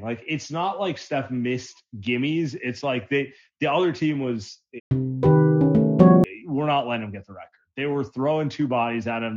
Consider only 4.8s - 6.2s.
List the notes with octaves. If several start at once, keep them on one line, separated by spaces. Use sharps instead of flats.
C3
D#3 G4 B4
C#4
A3
F3 G3 B3 F#4 C#5